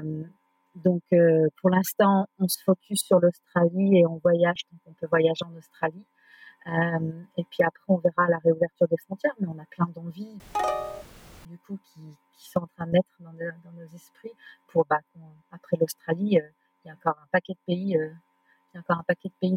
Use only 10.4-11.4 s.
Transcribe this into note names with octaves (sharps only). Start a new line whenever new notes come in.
F#4 G#4 D5 D#5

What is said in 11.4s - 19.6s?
du coup qui, sont en train de naître dans, nos esprits pour bah, après l'Australie, euh, il y a encore un paquet de pays, il y encore un paquet de pays